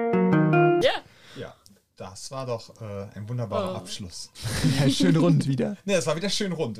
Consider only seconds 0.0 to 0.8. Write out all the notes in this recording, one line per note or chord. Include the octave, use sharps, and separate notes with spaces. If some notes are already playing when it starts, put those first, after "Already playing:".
Already playing: A#3
F#3
D#3
F4